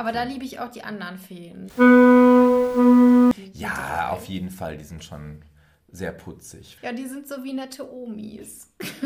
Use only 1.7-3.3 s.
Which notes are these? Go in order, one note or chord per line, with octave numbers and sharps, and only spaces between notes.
B3
B3